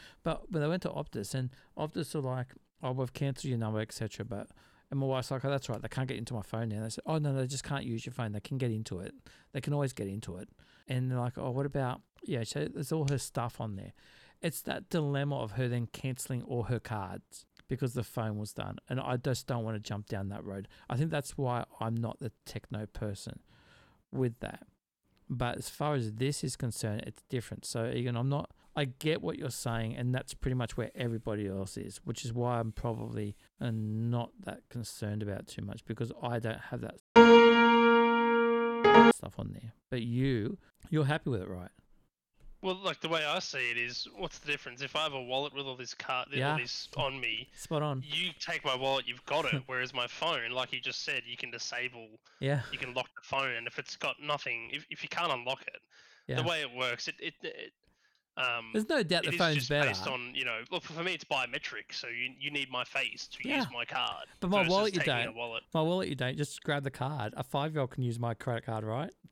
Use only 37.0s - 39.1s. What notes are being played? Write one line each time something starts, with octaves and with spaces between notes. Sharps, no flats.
A#3 A#4
G#4
A#3 A#4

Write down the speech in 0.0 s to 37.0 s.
But but they went to Optus, and Optus are like, oh, we've cancelled your number, etc. But and my wife's like, oh, that's right, they can't get into my phone now. They said, oh no, they just can't use your phone. They can get into it. They can always get into it. And they're like, oh, what about yeah? So there's all her stuff on there. It's that dilemma of her then cancelling all her cards because the phone was done, and I just don't want to jump down that road. I think that's why I'm not the techno person with that. But as far as this is concerned, it's different. So Egan, I'm not. I get what you're saying, and that's pretty much where everybody else is, which is why I'm probably uh, not that concerned about too much because I don't have that